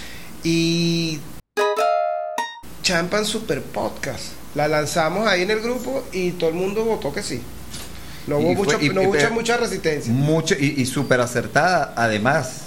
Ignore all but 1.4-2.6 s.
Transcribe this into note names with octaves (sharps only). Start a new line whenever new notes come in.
G#4 D#5 B5
A4 D#5 F5
A#5